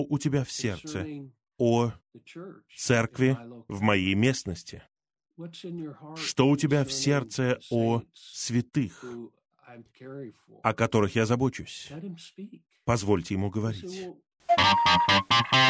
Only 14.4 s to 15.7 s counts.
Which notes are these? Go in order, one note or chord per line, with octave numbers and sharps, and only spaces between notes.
F5
F2
G2 A#5
F2
G2
A#2
C3